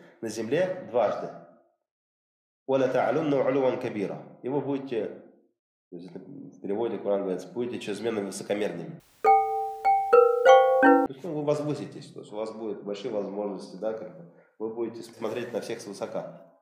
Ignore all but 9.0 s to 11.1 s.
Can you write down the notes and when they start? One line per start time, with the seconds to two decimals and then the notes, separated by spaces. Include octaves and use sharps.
9.25 A4 G5
9.85 G5
10.13 A#4 B4
10.45 C5 F5 G5 C#6
10.83 C#4 E4 B4